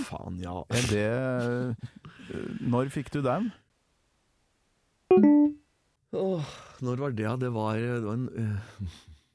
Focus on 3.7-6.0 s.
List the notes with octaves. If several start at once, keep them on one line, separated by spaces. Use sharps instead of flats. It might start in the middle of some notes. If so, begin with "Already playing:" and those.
F#4
G#3
D4